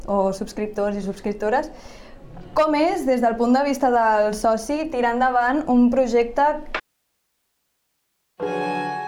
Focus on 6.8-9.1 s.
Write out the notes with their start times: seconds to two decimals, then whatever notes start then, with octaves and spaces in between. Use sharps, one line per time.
8.40 D3 F3 F#3 F#4 G#4 B4 G#5